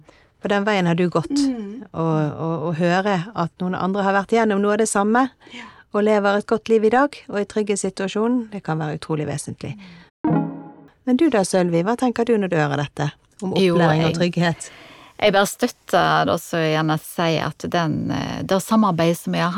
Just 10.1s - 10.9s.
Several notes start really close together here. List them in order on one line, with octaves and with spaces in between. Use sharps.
D#4 A#3 E3 G#3 C#4